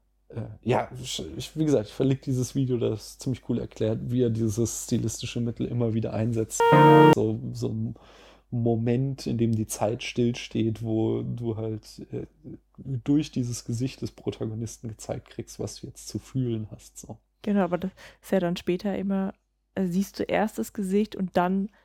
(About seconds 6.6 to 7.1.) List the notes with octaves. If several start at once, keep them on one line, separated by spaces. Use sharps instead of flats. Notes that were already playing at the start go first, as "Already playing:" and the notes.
Already playing: A#4
D3 F3 A#3 D#4